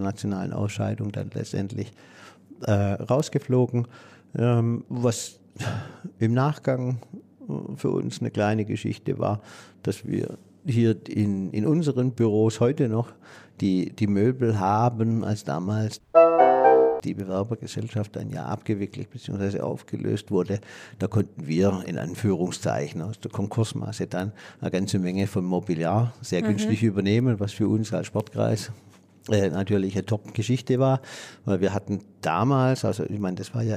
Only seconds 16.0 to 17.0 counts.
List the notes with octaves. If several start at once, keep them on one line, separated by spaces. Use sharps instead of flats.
E3 E5
C3 F#5
C2 G5